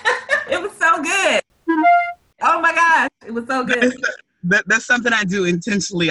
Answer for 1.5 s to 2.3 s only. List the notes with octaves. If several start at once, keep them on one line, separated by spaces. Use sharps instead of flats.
E4
D#4
F5